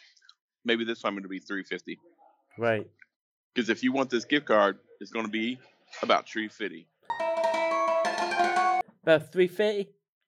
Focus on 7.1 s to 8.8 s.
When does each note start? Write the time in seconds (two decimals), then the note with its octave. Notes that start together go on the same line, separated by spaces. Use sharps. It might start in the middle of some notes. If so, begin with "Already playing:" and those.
Already playing: A#5
7.20 E4
7.37 E4
7.44 A#5
7.54 E4 B5
7.71 C#5
7.88 E4
8.05 F4 A5
8.18 F4 A5
8.31 G5
8.39 F4 F#5
8.56 C#5 F#5